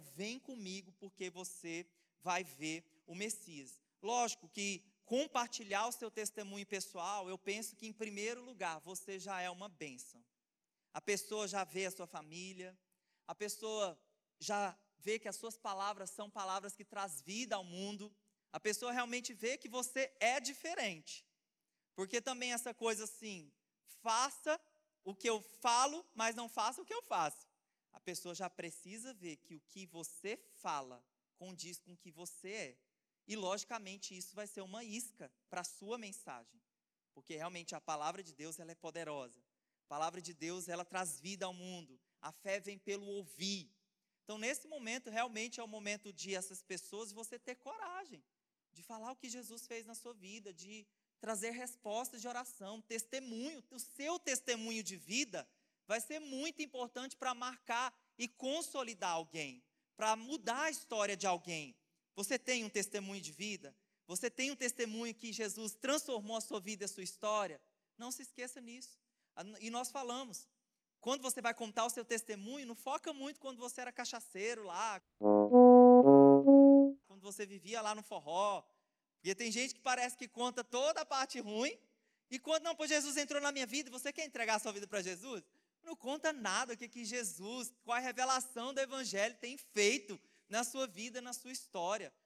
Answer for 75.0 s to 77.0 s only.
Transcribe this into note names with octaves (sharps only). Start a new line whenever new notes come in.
G#2
B3
C#3
C#4